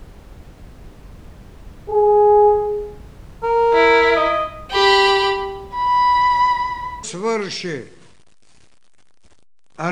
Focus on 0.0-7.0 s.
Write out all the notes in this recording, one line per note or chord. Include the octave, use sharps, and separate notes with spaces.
G#4
A#4
E4
D#5
G4 B5
B5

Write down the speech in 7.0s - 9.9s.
свърши. А